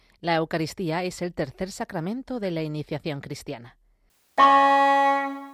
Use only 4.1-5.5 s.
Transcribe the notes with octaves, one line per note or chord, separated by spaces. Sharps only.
C#4 E5 C#6 D6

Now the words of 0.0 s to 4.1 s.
la Eucaristía es el tercer sacramento de la iniciación cristiana.